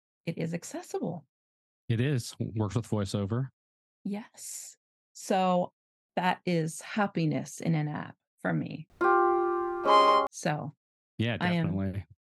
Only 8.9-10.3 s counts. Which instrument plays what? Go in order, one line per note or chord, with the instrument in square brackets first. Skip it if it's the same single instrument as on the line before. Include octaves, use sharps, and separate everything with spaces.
[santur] F4 G4
[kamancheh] G#3 C6 [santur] C#4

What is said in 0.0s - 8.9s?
it is accessible. It is. Works with voiceover. Yes. So that is happiness in an app for me.